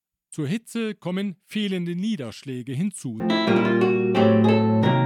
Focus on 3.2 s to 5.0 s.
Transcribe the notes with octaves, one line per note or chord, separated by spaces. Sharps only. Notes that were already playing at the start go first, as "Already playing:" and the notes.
Already playing: F3 A3 C4
E4
A#2 G3 A#3 F4
E4
F4
F#4
A2 F#3 A3 C4 G4
G#4
A4
C3 D#3 F#3 A#3 A#4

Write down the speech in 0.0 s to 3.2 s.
Zur Hitze kommen fehlende Niederschläge hinzu.